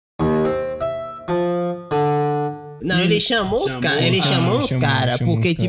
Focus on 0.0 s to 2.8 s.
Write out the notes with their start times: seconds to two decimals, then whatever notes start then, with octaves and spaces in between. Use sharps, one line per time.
0.20 D#2
0.45 C4
0.81 E5
1.28 F3
1.91 D3